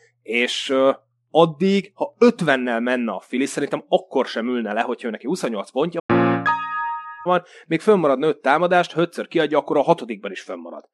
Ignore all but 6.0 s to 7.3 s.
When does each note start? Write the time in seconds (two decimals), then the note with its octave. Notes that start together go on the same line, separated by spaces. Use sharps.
6.09 A#2 F3 C#4
6.46 A#5 D#6 G#6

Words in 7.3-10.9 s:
van, még fönnmarad 5 támadást, ha ötször kiadja, akkor a hatodikban is fönnmarad.